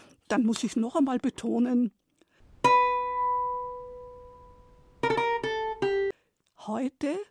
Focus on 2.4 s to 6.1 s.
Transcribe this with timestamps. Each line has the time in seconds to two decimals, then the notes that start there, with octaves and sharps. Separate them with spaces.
2.64 B4
5.03 A#4
5.10 A4
5.17 A#4
5.43 A4
5.82 G4